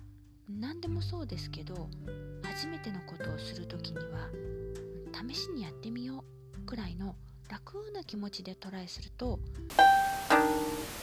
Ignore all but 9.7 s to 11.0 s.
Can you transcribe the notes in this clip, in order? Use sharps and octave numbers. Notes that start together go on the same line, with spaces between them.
G5
D#3 D4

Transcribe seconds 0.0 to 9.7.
何でもそうですけど初めてのことをする時には試しにやってみようくらいの楽な気持ちでトライすると